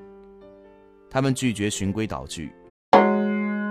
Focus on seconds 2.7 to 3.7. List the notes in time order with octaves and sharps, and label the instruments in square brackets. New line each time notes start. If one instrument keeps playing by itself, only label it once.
[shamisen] F#3 [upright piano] G#3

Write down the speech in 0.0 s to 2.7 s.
他们拒绝循规蹈矩，